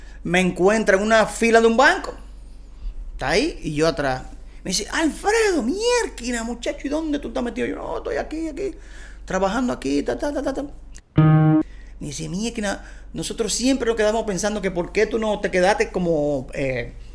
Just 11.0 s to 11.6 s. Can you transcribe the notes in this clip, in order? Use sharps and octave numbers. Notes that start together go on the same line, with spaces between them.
D#3